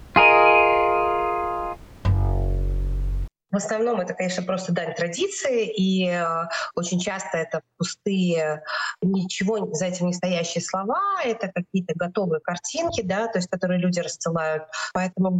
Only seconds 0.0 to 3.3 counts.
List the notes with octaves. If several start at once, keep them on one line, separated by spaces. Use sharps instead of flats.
F4 G#4 A#4 D#5
F#1